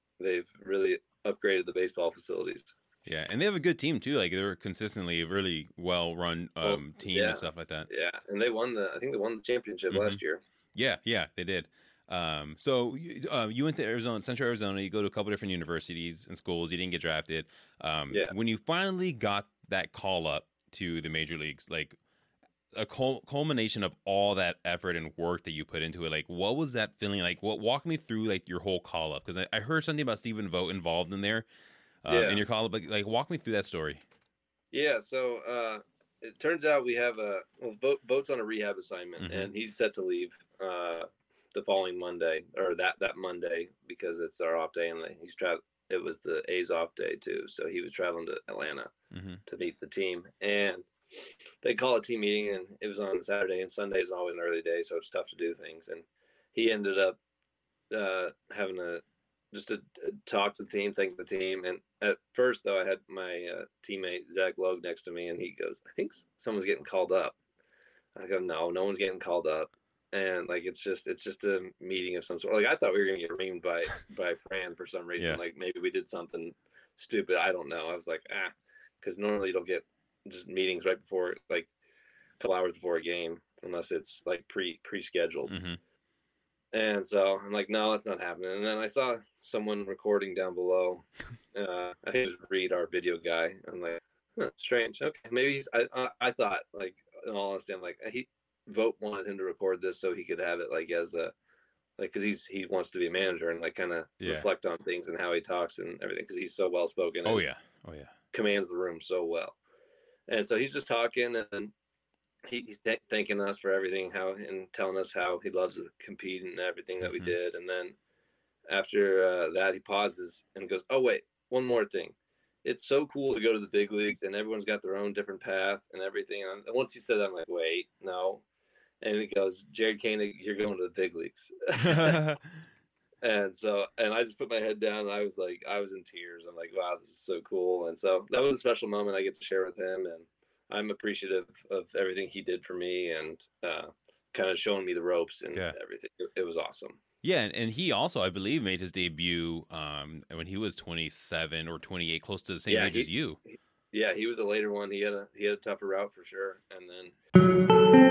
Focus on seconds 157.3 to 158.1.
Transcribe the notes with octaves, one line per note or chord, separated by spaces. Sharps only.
F#3
A4
C4